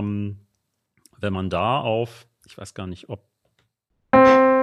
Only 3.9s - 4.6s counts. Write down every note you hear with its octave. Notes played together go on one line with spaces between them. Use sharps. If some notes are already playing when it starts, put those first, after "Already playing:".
C4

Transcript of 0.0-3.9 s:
Ähm, wenn man da auf, ich weiß gar nicht, ob